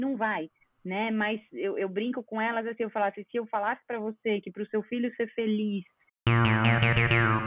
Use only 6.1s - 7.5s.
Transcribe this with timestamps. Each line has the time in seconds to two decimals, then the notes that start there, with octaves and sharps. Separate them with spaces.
6.27 A#2
6.45 A2
6.64 A#2
6.82 A#2
6.97 A#2
7.11 A#2
7.24 A2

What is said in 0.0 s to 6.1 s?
não vai. Né? Mas eu, eu brinco com elas assim, eu falasse, se eu falasse para você que para o seu filho ser feliz,